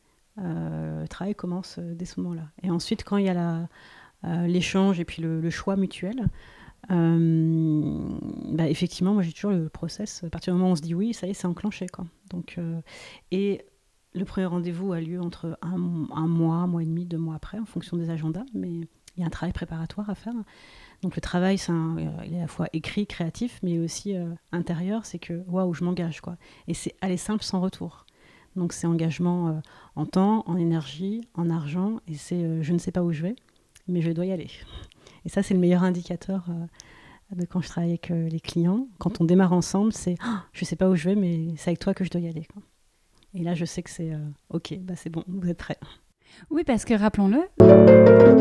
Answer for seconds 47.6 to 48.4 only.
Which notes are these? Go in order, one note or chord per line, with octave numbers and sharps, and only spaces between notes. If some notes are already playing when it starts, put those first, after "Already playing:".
Already playing: A2 F#3 A3
D5
C5
A#4
A#4
A3 C4 A4